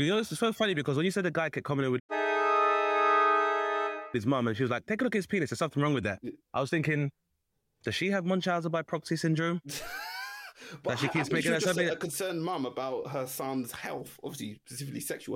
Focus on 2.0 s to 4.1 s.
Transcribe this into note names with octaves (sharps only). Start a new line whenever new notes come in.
D#4 G#4 A4 E5 D#6